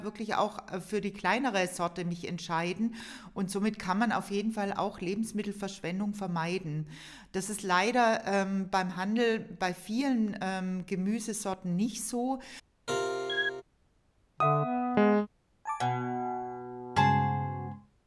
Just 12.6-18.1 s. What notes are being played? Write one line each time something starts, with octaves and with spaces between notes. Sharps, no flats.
C3 F4 A#4
G#6
D3 E5 F#5 D#6
B3
G#3
G#5 A5 D6
B2 G#5
G2 C#3 G#3 G#4 C5 A5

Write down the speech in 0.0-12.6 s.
wirklich auch äh, für die kleinere Sorte mich entscheiden und somit kann man auf jeden Fall auch Lebensmittelverschwendung vermeiden. Das ist leider ähm, beim Handel bei vielen ähm, Gemüsesorten nicht so